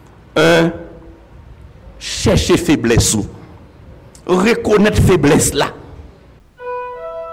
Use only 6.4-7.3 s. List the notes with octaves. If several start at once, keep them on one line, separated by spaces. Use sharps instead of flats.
B4
E5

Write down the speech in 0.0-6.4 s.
Un, chercher faiblesse reconnaître faiblesse là.